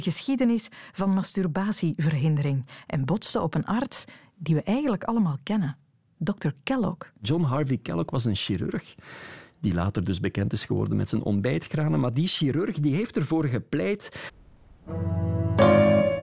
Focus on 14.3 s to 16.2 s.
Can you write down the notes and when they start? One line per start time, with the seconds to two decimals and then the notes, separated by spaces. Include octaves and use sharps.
14.87 F#2 A2 E3
15.59 G#1 F4 C#5 D5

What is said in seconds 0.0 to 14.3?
geschiedenis van masturbatieverhindering en botste op een arts die we eigenlijk allemaal kennen, Dr. Kellogg. John Harvey Kellogg was een chirurg die later dus bekend is geworden met zijn ontbijtgranen. Maar die chirurg die heeft ervoor gepleit